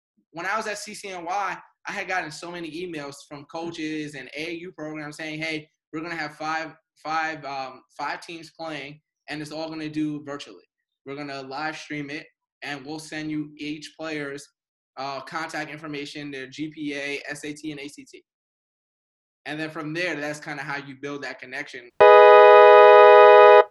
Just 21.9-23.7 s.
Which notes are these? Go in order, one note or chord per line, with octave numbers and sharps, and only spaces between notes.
G#4 B4 D#5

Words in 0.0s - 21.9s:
when I was at CCNY, I had gotten so many emails from coaches and AAU programs saying, "Hey, we're gonna have five, five, um, five teams playing, and it's all gonna do virtually. We're gonna live stream it, and we'll send you each player's uh, contact information, their GPA, SAT, and ACT. And then from there, that's kind of how you build that connection.